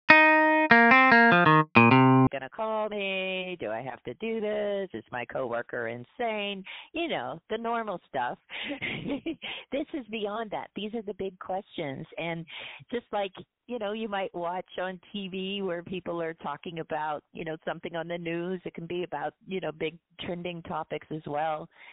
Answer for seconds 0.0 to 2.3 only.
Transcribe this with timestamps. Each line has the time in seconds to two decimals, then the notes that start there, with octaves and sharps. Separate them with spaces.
0.10 D#4
0.71 A#3
0.91 C4
1.12 A#3
1.32 F3
1.46 D#3
1.76 A#2
1.91 C3